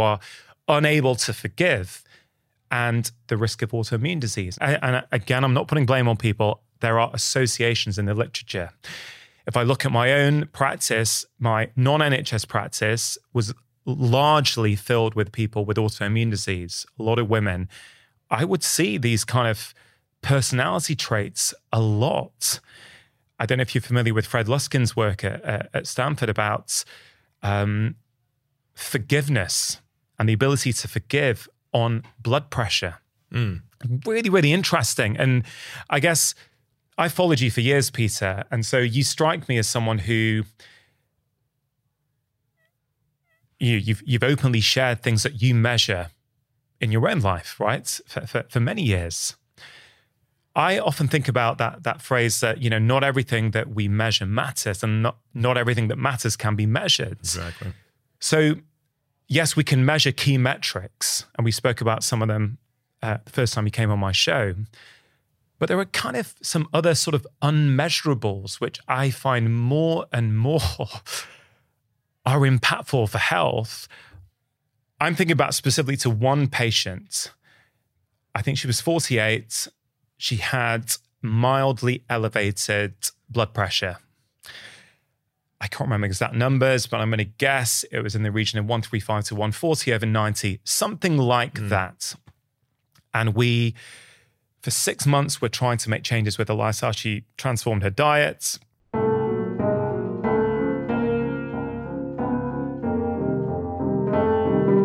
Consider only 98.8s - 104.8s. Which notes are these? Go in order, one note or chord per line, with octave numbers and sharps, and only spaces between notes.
C2 A3
A#2 F#3
C2 G#3
A#2 F#3
C#2 A3
C#3 F3
C#2 A#3
C#3 F3
C#2
C#3 F3
C#2 B3
C#3 F3
F2 A#3
C3 D#3 G3
F2
C3 D#3 G3
G#3
F2 A3
C3 D#3 G3
G3